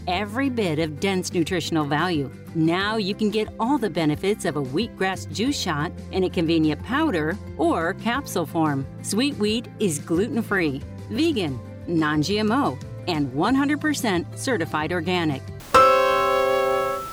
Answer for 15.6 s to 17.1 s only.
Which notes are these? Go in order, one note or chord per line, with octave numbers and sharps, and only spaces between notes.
C3 C5 C#5 E6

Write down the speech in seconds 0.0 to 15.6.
every bit of dense nutritional value. Now you can get all the benefits of a wheatgrass juice shot in a convenient powder or capsule form. Sweet wheat is gluten free, vegan, non GMO, and 100% certified organic.